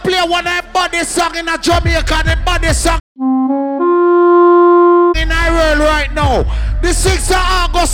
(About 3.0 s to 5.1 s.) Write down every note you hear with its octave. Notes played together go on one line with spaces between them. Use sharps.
C4
C#4
F4